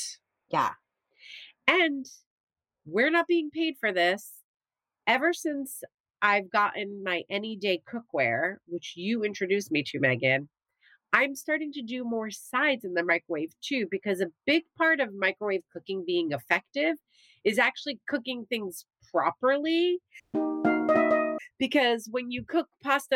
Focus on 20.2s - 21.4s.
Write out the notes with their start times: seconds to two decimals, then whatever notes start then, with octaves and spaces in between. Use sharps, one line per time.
20.34 A#3 D#4 G4
20.65 A#3 D#4 F#4 F5
20.89 D#5
20.95 A#3 D#4 F#4 E5
21.11 D#5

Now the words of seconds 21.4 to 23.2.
Because when you cook pasta